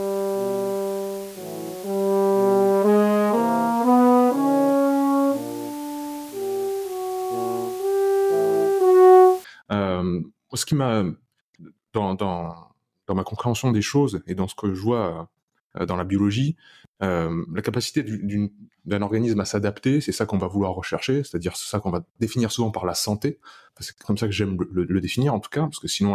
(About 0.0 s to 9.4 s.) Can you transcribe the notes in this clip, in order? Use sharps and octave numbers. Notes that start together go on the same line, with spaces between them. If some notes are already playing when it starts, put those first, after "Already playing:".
Already playing: G3
B2
A2 E3 F#3
G3
B2
G#3
C3 E3 A#3
B3
C3 D#3 C#4
A#2 D4
A#2 G4
F#4
A#2
G4
A2 E3
F#4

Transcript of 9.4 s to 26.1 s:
Euh, ce qui m'a dans, dans dans ma compréhension des choses et dans ce que je vois euh, dans la biologie, euh, la capacité d'un organisme à s'adapter, c'est ça qu'on va vouloir rechercher, c'est-à-dire c'est ça qu'on va définir souvent par la santé. C'est comme ça que j'aime le, le- le définir en tout cas, parce que sinon